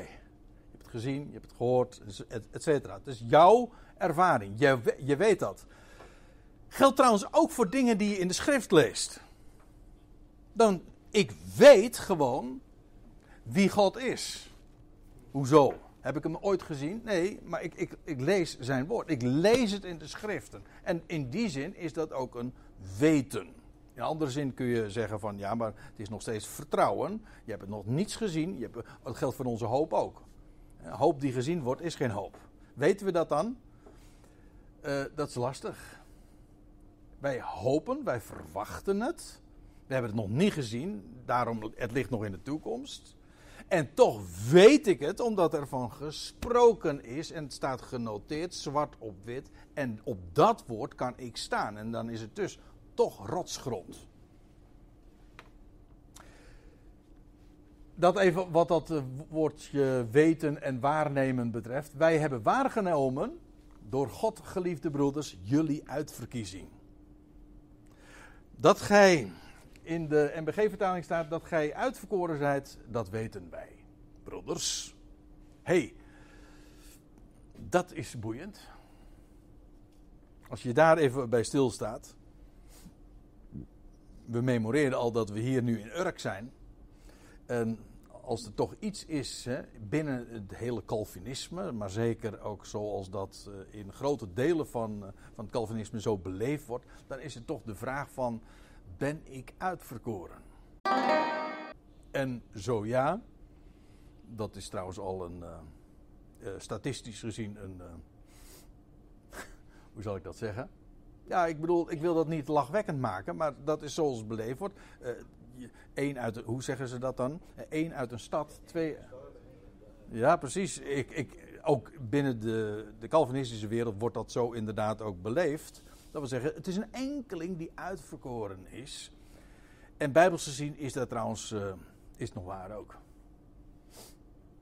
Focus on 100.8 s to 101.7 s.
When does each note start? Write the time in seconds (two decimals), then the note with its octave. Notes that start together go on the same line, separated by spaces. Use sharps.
100.85 G4
100.91 C4
100.97 C#4
101.03 B3
101.09 D#4